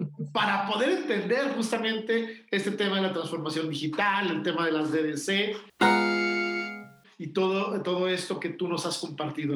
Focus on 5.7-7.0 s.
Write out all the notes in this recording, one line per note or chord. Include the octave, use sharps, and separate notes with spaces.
G#3 B3 F4 F5 F#5 A#5 C#7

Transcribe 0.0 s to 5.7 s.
para poder entender justamente este tema de la transformación digital, el tema de las DDC